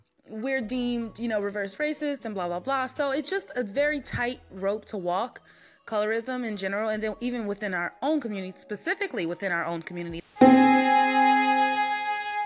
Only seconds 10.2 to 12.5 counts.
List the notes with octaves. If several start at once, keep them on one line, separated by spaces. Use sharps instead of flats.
C4 G#4 G#5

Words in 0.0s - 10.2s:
we're deemed, you know, reverse racist and blah, blah, blah. So it's just a very tight rope to walk colorism in general, and then even within our own community, specifically within our own community,